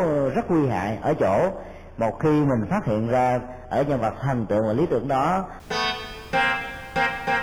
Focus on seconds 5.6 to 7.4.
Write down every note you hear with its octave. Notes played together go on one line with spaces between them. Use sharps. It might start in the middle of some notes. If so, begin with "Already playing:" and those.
A3 B3
A#3 C4
A#3 C4
A#3 C4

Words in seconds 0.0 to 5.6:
rất nguy hại ở chỗ một khi mình phát hiện ra ở nhân vật thần tượng và lý tưởng đó,